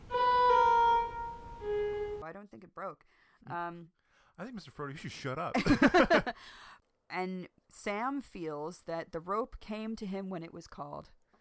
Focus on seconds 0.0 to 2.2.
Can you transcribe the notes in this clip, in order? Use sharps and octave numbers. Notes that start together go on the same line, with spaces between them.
B4
A#4
G#4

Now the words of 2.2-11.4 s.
I don't think it broke. Um, I think Mr. Frodo, you should shut up. and Sam feels that the rope came to him when it was called.